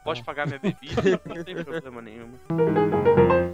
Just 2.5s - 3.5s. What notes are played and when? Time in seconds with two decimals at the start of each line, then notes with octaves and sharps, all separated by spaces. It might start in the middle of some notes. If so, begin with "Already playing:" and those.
Already playing: E3
2.58 A#4
2.67 G#2
2.76 G#4
2.92 F#1 G#4
3.05 A#4
3.17 F2 A#4
3.30 C5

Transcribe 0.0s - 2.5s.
pode pagar minha bebida, não tem problema nenhum.